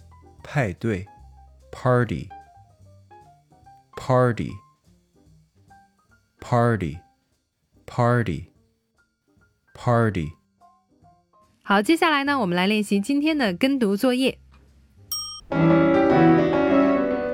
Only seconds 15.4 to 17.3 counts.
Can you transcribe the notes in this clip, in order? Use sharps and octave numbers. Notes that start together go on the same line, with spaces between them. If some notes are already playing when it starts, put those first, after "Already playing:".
E3 G3 C#4 D4
E4
C#4
D4
G4
C#3 E3 B3 E4 F#4
D4
C#4
G3 C#4 D4 F#4 C#5 E5
B3
B3